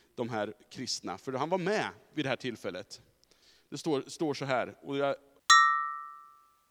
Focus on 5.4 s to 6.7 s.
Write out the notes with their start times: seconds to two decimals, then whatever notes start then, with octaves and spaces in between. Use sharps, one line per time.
5.50 D6 E6 A#6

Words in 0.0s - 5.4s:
de här kristna, för han var med vid det här tillfället. Det står, står så här, och jag